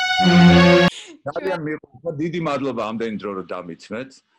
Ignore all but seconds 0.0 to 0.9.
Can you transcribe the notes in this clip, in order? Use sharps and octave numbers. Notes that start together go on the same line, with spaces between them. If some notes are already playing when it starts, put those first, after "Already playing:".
Already playing: F#5
F#2 F3
F2 F3 C#5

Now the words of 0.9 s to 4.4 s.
ძალიან მიყვა, დიდი მადლობა ამდენ დრო რომ დამიცმეთ.